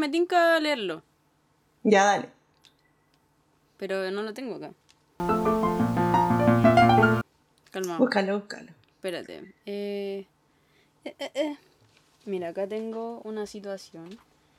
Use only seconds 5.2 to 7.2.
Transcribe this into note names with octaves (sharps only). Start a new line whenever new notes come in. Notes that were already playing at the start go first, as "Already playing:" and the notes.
Already playing: F3
A3 E6
A3 D6
F3 C6
A#2
F3
F3 A#5
A#2
D5
A#2
A#2 E5
F5
A#2
G5
A3 F6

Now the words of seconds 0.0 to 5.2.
Me tinca leerlo, Ya, dale, pero no lo tengo acá.